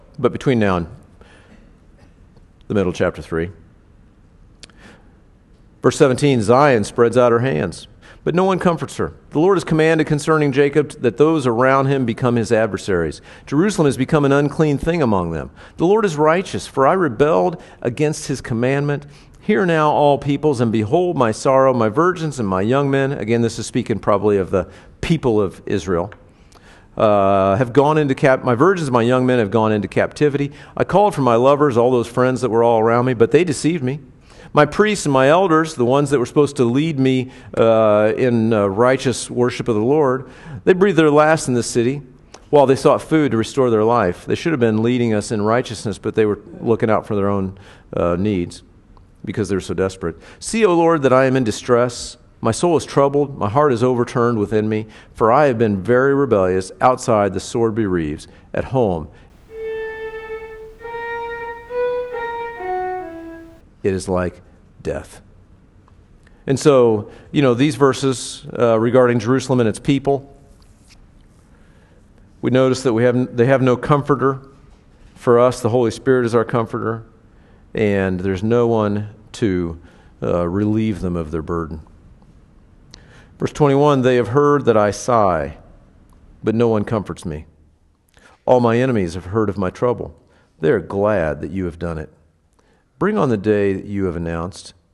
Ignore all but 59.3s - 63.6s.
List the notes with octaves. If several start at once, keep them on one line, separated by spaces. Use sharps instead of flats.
A4
A#4
B4
A#4
F#4
E4